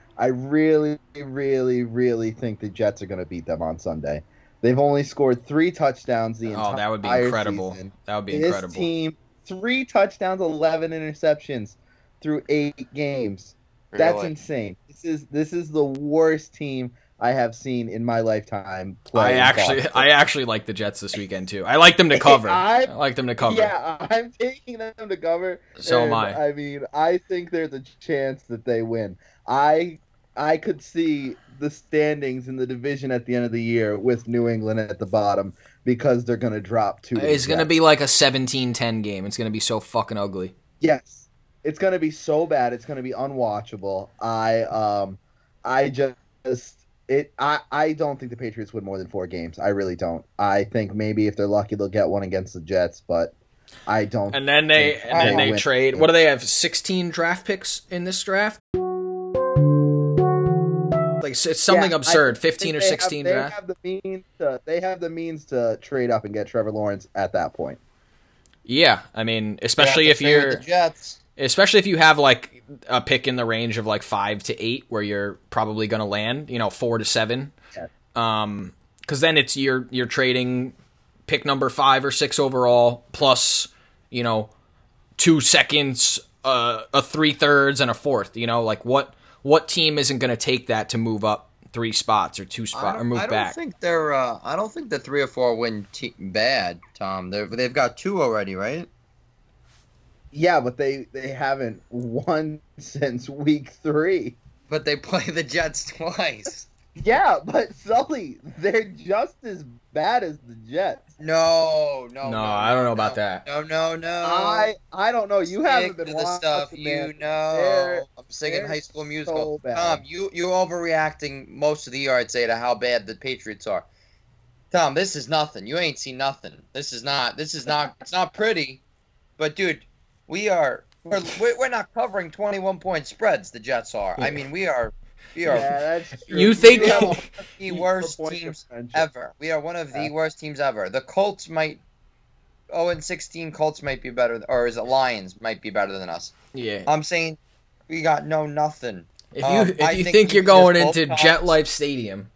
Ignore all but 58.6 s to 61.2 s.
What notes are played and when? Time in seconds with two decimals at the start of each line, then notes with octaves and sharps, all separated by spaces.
58.74 F#4
59.35 C5
59.56 D3
60.18 F#4
60.46 E3
60.92 E5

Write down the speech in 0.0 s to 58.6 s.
I really, really, really think the Jets are going to beat them on Sunday. They've only scored three touchdowns the entire Oh, that would be incredible. season. That would be This incredible. team, three touchdowns, eleven interceptions through eight games. That's insane. This is this is the worst team I have seen in my lifetime. I actually I actually like the Jets this weekend too. I like them to cover. I, I- like them to cover. Yeah, I'm taking them to cover. So am I. I mean, I think there's a chance that they win. I I could see the standings in the division at the end of the year with New England at the bottom because they're going to drop two. It's gonna be like a 17-10 game. It's gonna be so fucking ugly. Yes, it's gonna be so bad. It's gonna be unwatchable. I um, I just it. I I don't think the Patriots win more than four games. I really don't. I think maybe if they're lucky, they'll get one against the Jets, but I don't. And then they and then they win. trade. What do they have? 16 draft picks in this draft?